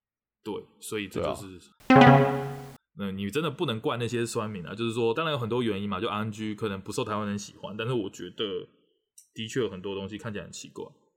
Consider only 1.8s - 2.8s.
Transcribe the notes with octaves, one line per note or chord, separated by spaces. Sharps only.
C4
C#3
B3
C#3